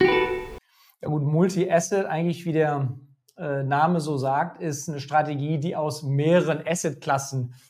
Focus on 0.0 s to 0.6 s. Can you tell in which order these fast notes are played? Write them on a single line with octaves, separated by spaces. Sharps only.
F#4 G4 B4 A4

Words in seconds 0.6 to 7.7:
Ja gut, Multi-Asset, eigentlich wie der äh, Name so sagt, ist eine Strategie, die aus mehreren Asset-Klassen